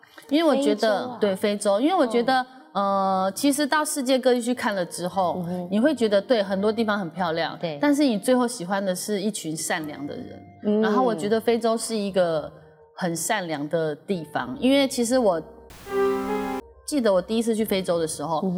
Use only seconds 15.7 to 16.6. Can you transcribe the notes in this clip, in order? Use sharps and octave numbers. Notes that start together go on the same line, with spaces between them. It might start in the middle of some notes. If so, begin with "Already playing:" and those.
G3 C4 G4
G#4